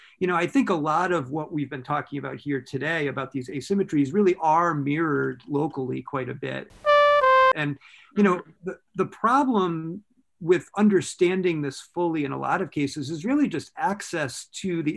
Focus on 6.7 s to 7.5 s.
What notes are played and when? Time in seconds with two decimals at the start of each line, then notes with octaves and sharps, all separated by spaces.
6.86 D5
7.22 C5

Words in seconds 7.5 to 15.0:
And, you know, mm-hmm. the, the problem with understanding this fully in a lot of cases is really just access to the